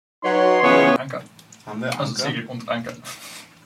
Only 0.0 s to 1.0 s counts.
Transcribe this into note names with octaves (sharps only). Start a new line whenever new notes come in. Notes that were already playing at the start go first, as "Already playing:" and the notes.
F#3 D#4 F#4 B4 C#5 C6
C#3 E3 F3 B3 G#4 C#5